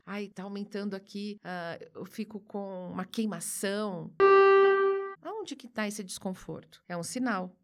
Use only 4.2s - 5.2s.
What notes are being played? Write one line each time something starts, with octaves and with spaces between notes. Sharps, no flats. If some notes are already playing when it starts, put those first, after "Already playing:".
Already playing: G4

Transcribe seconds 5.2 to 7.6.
Aonde que tá esse desconforto? É um sinal.